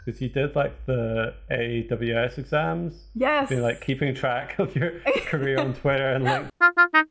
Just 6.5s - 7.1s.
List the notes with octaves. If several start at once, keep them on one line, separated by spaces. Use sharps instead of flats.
F4
F4
D#4